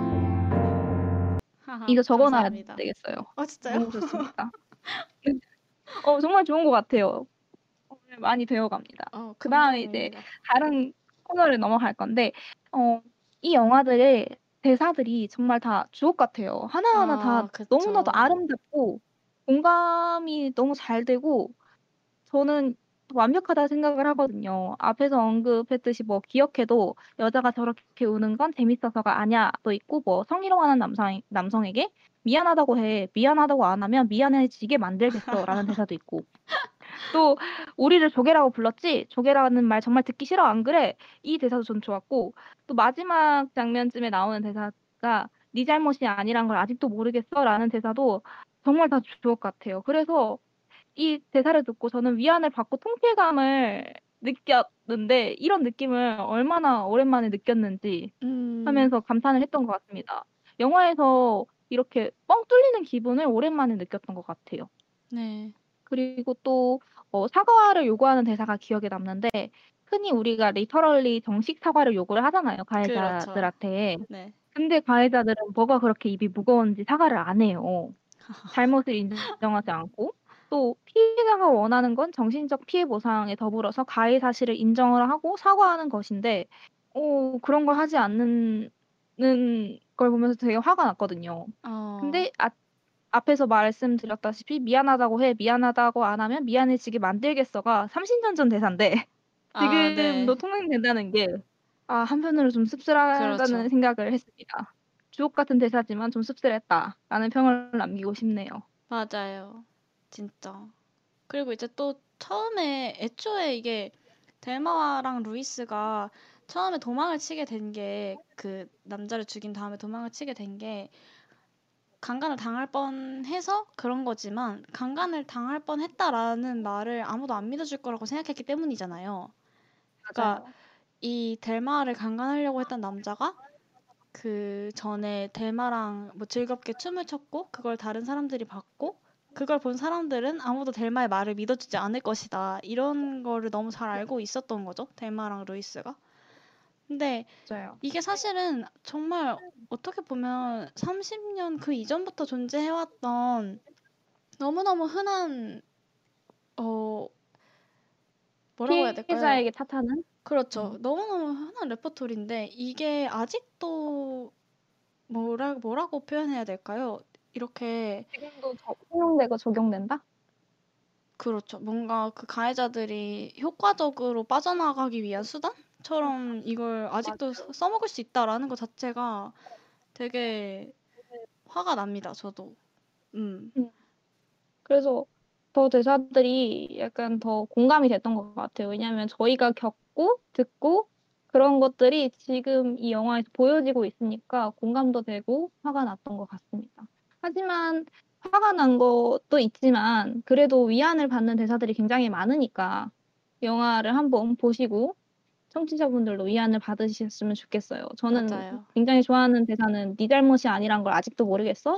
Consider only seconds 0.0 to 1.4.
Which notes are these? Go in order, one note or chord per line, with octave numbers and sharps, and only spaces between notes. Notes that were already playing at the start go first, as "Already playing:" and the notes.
Already playing: A2 F3 A3 C4 E4
F#2
F1 F2 C#3 F#3 A#3
F#2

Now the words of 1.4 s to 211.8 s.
하하, 이거 적어놔야 감사합니다. 되겠어요. 어 진짜요? 너무 좋습니다. 어, 정말 좋은 것 같아요. 많이 배워갑니다. 어, 그 다음에 이제 감사합니다. 다른 코너를 넘어갈 건데, 어, 이 영화들의 대사들이 정말 다 주옥 같아요. 하나하나 아, 다 그쵸. 너무나도 아름답고, 공감이 너무 잘 되고, 저는 완벽하다 생각을 하거든요. 앞에서 언급했듯이 뭐 기억해도 여자가 저렇게 우는 건 재밌어서가 아니야도 있고, 뭐 성희롱하는 남성, 남성에게 미안하다고 해. 미안하다고 안 하면 미안해지게 만들겠어. 라는 대사도 있고. 또 우리를 조개라고 불렀지? 조개라는 말 정말 듣기 싫어. 안 그래? 이 대사도 전 좋았고 또 마지막 장면쯤에 나오는 대사가 네 잘못이 아니란 걸 아직도 모르겠어? 라는 대사도 정말 다 주옥 같아요. 그래서 이 대사를 듣고 저는 위안을 받고 통쾌감을 느꼈는데 이런 느낌을 얼마나 오랜만에 느꼈는지 음, 하면서 감탄을 했던 것 같습니다. 영화에서 이렇게 뻥 뚫리는 기분을 오랜만에 느꼈던 것 같아요. 네. 그리고 또 어, 사과를 요구하는 대사가 기억에 남는데 흔히 우리가 리터럴리 정식 사과를 요구를 하잖아요. 가해자들한테. 네. 근데 가해자들은 뭐가 그렇게 입이 무거운지 사과를 안 해요. 잘못을 인정하지 않고 또 피해자가 원하는 건 정신적 피해 보상에 더불어서 가해 사실을 인정을 하고 사과하는 것인데 어, 그런 걸 하지 않는 걸 보면서 되게 화가 났거든요. 어. 근데 아, 앞에서 말씀드렸다시피 미안하다고 해 미안하다고 안 하면 미안해지게 만들겠어가 삼신전전 대사인데 아, 네. 지금도 통용된다는 게 아, 한편으로 좀 씁쓸하다는 그렇죠. 생각을 했습니다. 주옥 같은 대사지만 좀 씁쓸했다라는 평을 남기고 싶네요. 맞아요. 진짜. 그리고 이제 또 처음에 애초에 이게 델마랑 루이스가 처음에 도망을 치게 된 게 그 남자를 죽인 다음에 도망을 치게 된 게 강간을 당할 뻔해서 그런 거지만 강간을 당할 뻔했다라는 말을 아무도 안 믿어줄 거라고 생각했기 때문이잖아요. 그러니까 이 델마를 강간하려고 했던 남자가 그 전에 델마랑 뭐 즐겁게 춤을 췄고 그걸 다른 사람들이 봤고 그걸 본 사람들은 아무도 델마의 말을 믿어주지 않을 것이다. 이런 거를 너무 잘 알고 있었던 거죠. 델마랑 루이스가. 근데 맞아요. 이게 사실은 정말 어떻게 보면 30년 그 이전부터 존재해왔던 너무너무 흔한 어 뭐라고 해야 될까요? 피해자에게 탓하는 그렇죠. 너무너무 흔한 레퍼토리인데 이게 아직도 뭐라 뭐라고 표현해야 될까요? 이렇게 지금도 적용되고 적용된다? 그렇죠. 뭔가 그 가해자들이 효과적으로 빠져나가기 위한 수단 처럼 이걸 아직도 써- 써먹을 수 있다라는 것 자체가 되게 화가 납니다. 저도. 음. 그래서 더 대사들이 약간 더 공감이 됐던 것 같아요. 왜냐하면 저희가 겪고 듣고 그런 것들이 지금 이 영화에서 보여지고 있으니까 공감도 되고 화가 났던 것 같습니다. 하지만 화가 난 것도 있지만 그래도 위안을 받는 대사들이 굉장히 많으니까 영화를 한번 보시고 청취자분들도 위안을 받으셨으면 좋겠어요. 저는 맞아요. 굉장히 좋아하는 대사는 네 잘못이 아니란 걸 아직도 모르겠어?